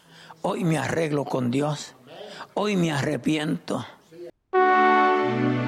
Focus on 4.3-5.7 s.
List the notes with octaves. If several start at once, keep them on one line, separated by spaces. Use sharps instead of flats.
A3 D4 F#4 A4
B2 A3 D4